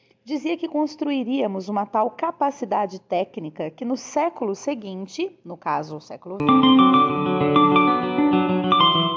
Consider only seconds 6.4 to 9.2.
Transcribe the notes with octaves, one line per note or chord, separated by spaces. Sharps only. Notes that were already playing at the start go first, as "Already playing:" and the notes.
Already playing: D3
C4 D6
C4 C6
F#3 D6
D3 D6
D3
F#3
D3
D4 D6
F#3 D6
B3
F#3
D4
F#3
F#3
F#3
D6
E3 C6
E3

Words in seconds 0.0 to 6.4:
dizia que construiríamos uma tal capacidade técnica que no século seguinte, no caso o século